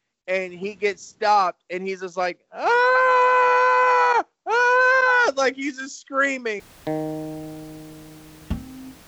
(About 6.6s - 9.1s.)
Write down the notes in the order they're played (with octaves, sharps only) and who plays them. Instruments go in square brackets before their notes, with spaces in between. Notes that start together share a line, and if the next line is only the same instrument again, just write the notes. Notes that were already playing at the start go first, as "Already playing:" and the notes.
[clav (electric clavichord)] D#3
[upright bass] C4